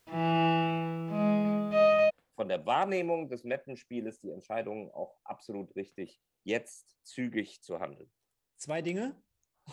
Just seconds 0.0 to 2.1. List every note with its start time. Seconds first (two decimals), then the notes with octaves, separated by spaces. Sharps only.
0.11 E3
1.09 G#3
1.73 D#5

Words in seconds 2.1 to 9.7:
von der Wahrnehmung des Mappenspieles die Entscheidung auch absolut richtig, jetzt zügig zu handeln. Zwei Dinge.